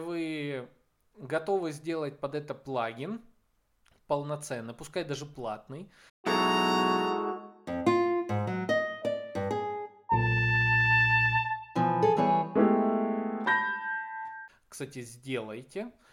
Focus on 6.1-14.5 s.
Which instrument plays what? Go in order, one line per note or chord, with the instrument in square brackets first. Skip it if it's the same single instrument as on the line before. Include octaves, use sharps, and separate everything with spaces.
[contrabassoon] B1 [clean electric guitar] G#3 E4 A4 [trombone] F#4 [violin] A#5
[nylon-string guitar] F2
F4
G#2
F#3
D#5
D5
G2
G#4
[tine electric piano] B1 A#2 [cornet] A5
[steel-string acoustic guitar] B2 E3 F3
G#4 A4
E3 G3 B3 G#4 C#5
[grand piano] G#3 A3 B3 E4 G4
A5 B5 G6 A#6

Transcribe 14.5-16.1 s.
Кстати, сделайте.